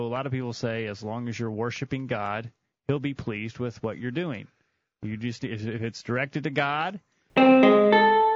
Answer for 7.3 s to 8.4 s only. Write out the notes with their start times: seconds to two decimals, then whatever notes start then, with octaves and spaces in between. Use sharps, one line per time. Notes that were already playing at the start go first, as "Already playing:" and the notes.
7.37 C4
7.63 G#3
7.92 A4